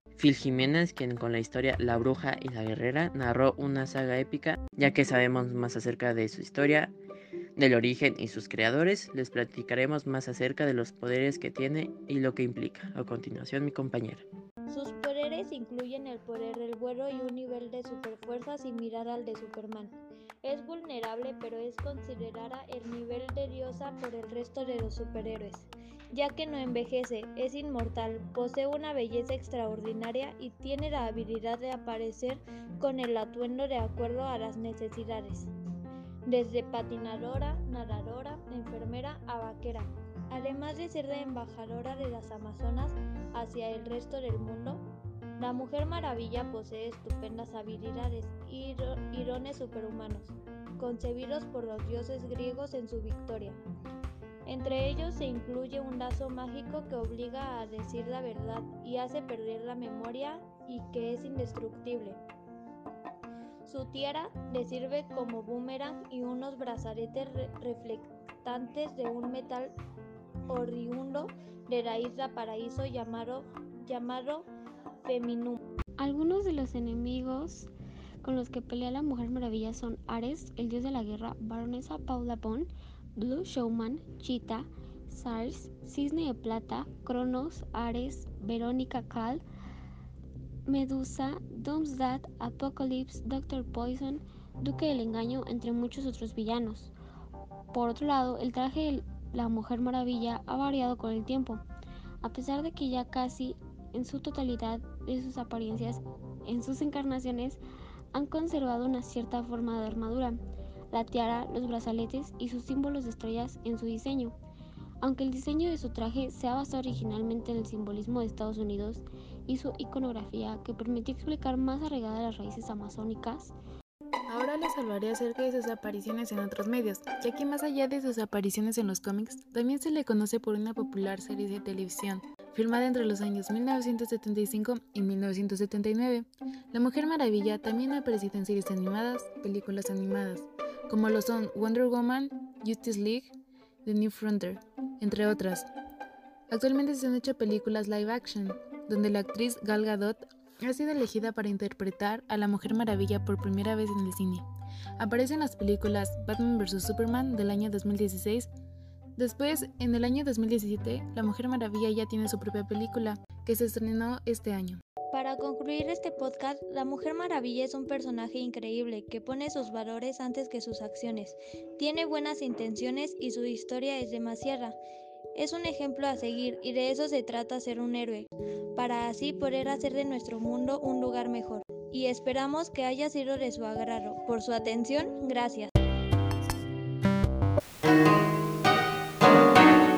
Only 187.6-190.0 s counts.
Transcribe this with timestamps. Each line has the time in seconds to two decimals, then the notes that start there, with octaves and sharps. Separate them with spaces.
187.83 D#3 E4 F#4
188.05 G#3
188.65 G4 D#5 F#5
189.21 G#3 A#3 B3 C#4 D4 F#4
189.55 F#3 D4 D#4 F#4 A4 C#5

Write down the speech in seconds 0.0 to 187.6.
Phil Jiménez, quien con la historia La Bruja y la Guerrera narró una saga épica, ya que sabemos más acerca de su historia, del origen y sus creadores, les platicaremos más acerca de los poderes que tiene y lo que implica. A continuación, mi compañera. Sus poderes incluyen el poder del vuelo y un nivel de superfuerza similar al de Superman. Es vulnerable, pero es considerada el nivel de diosa por el resto de los superhéroes ya que no envejece, es inmortal, posee una belleza extraordinaria y tiene la habilidad de aparecer con el atuendo de acuerdo a las necesidades, desde patinadora, nadadora, enfermera a vaquera. Además de ser la embajadora de las Amazonas hacia el resto del mundo, la Mujer Maravilla posee estupendas habilidades y dones superhumanos, concebidos por los dioses griegos en su victoria. Entre ellos se incluye un lazo mágico que obliga a decir la verdad y hace perder la memoria y que es indestructible. Su tiara le sirve como boomerang y unos brazaletes reflectantes de un metal oriundo de la isla Paraíso llamado, llamado Algunos de los enemigos con los que pelea la Mujer Maravilla son Ares, el dios de la guerra, Baronesa Paula Bond, Blue Showman, Cheetah, SARS, Cisne de Plata, Cronos, Ares, Verónica Cal, Medusa, Doomsday, Apocalypse, Doctor Poison, Duque del Engaño, entre muchos otros villanos. Por otro lado, el traje de la Mujer Maravilla ha variado con el tiempo, a pesar de que ya casi en su totalidad de sus apariencias en sus encarnaciones han conservado una cierta forma de armadura la tiara, los brazaletes y sus símbolos de estrellas en su diseño. Aunque el diseño de su traje se ha basado originalmente en el simbolismo de Estados Unidos y su iconografía que permitió explicar más arraigada las raíces amazónicas, Ahora les hablaré acerca de sus apariciones en otros medios, ya que más allá de sus apariciones en los cómics, también se le conoce por una popular serie de televisión, filmada entre los años 1975 y 1979. La Mujer Maravilla también ha aparecido en series animadas, películas animadas, como lo son Wonder Woman, Justice League, The New Frontier, entre otras. Actualmente se han hecho películas live action, donde la actriz Gal Gadot ha sido elegida para interpretar a la Mujer Maravilla por primera vez en el cine. Aparece en las películas Batman vs. Superman del año 2016. Después, en el año 2017, La Mujer Maravilla ya tiene su propia película, que se estrenó este año. Para concluir este podcast, la Mujer Maravilla es un personaje increíble que pone sus valores antes que sus acciones, tiene buenas intenciones y su historia es demasiada. Es un ejemplo a seguir y de eso se trata ser un héroe, para así poder hacer de nuestro mundo un lugar mejor. Y esperamos que haya sido de su agrado. Por su atención, gracias.